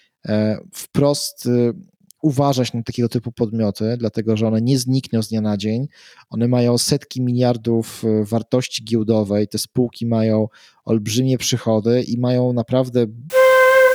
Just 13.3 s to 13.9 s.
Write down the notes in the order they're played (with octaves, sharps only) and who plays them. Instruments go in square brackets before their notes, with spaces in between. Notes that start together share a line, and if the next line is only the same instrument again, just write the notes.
[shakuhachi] C5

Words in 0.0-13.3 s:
e, wprost y, uważać na takiego typu podmioty, dlatego że one nie znikną z dnia na dzień. One mają setki miliardów e, wartości giełdowej, te spółki mają olbrzymie przychody i mają naprawdę